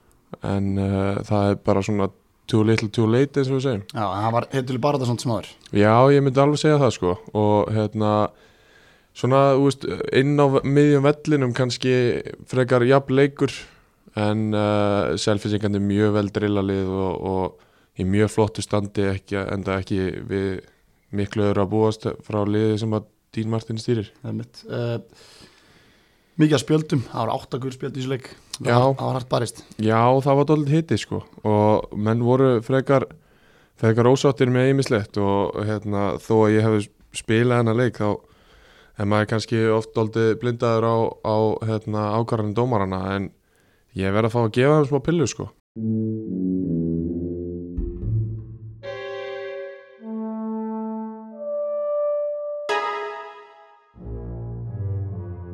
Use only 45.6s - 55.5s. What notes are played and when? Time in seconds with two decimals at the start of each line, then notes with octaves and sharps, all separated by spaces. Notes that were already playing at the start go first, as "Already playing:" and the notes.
45.76 A2
46.26 F#2
46.63 E2
47.04 F2
47.77 F4
48.02 A2
48.83 G4 C5 C#5
50.00 A3
51.32 D5
52.69 G#4 E5 A#5 B5 D#6 G#6
53.95 A#1
54.66 G2
55.11 F2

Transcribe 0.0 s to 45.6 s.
en uh, það er bara svona too little too late eins og við segjum. Já, en það var heitul bara þetta svona smáður Já, ég myndi alveg segja það sko. Og hérna svona, þú veist, inn á miðjum vellinum kannski frekar jafn leikur en uh, selfisingandi mjög vel drillalið og, og í mjög flottu standi ekki, enda ekki við miklu öðru að búast frá liði sem að Dín Martin stýrir. Er uh, Mikið spjöldum, það var átta gul spjöld í þessu leik. Já. Það var hart barist. Já, það var dólið hitti sko. Og menn voru frekar frekar ósáttir með ýmislegt og hérna, þó að ég hefði spilað hennar leik þá er maður kannski oft dólið blindaður á, á hérna, ákvarðan dómarana en ég verð að fá að gefa þeim smá pillu sko.